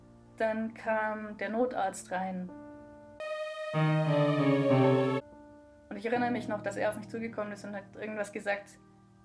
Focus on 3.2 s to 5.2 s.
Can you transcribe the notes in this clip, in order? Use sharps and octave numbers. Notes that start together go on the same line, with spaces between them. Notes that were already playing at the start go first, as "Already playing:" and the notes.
Already playing: D#5
D#5
D#3 D#5
D3 D5
C#3 C#5
C3 A4